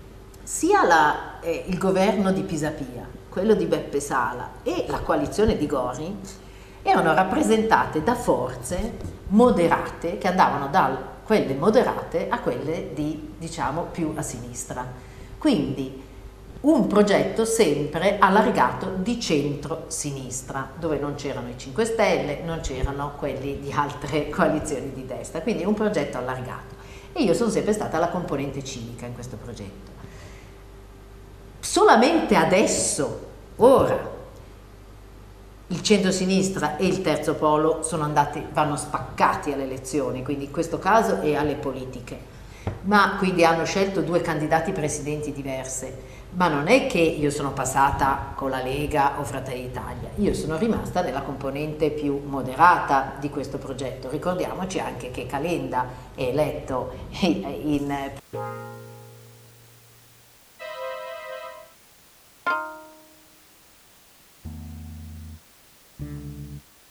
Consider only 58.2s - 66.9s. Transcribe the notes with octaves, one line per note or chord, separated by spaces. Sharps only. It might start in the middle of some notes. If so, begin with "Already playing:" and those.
A#2 G#4 A#4 C5
C5 D#5 E5 B5
D#4 F4
E2 D#3 A3 B3
C#2 D3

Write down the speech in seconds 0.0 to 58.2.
sia la, eh, il governo di Pisapia, quello di Beppe Sala e la coalizione di Gori erano rappresentate da forze moderate che andavano dal quelle moderate a quelle di, diciamo, più a sinistra. Quindi un progetto sempre allargato di centro-sinistra, dove non c'erano i 5 Stelle, non c'erano quelli di altre coalizioni di destra, quindi un progetto allargato. E io sono sempre stata la componente civica in questo progetto. Solamente adesso, ora, il centro-sinistra e il terzo polo andati, vanno spaccati alle elezioni, quindi in questo caso e alle politiche. Ma quindi hanno scelto due candidati presidenti diverse. Ma non è che io sono passata con la Lega o Fratelli d'Italia, io sono rimasta nella componente più moderata di questo progetto. Ricordiamoci anche che Calenda è eletto in